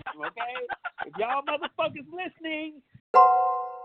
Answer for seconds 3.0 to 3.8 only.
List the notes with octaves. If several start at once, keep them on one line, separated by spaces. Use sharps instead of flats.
B4 C5 F#5 A#5 C6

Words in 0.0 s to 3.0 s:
Okay, if y'all motherfuckers listening,